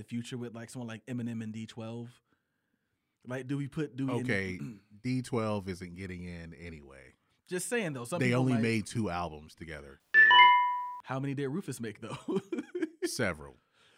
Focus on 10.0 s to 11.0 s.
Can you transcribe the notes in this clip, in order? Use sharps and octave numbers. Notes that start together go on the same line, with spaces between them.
A6
A#6
B5
C7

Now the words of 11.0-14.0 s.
How many did Rufus make though? Several.